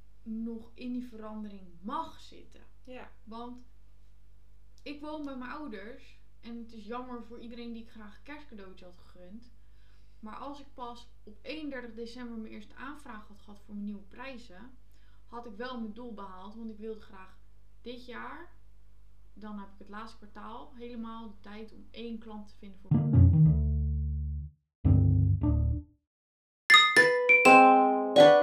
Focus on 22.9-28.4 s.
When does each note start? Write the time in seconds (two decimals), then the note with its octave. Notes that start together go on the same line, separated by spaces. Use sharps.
22.91 D3 A#3
23.13 F2 B2 C#4
23.33 D#3
23.46 D2
24.85 C#2 G2 D3 C4
25.41 D1 D4
26.70 D#6 A6 C7
26.97 B4 A6
27.29 D7
27.45 G#3 C4 E7
28.16 D4 B4 D5 F#5 C#6